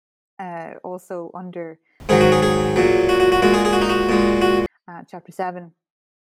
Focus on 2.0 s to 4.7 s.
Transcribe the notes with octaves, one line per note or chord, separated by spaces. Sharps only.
G#2 D#3 F#3 G#4
F#4
G#4
G#4
A#2 F#3
F#4
F#4
F#4
A#2 G#3 F#4
G#4
G#4
F#4
D#4
F#4
A#2 G#3
F#4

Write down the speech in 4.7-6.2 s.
uh, Chapter 7,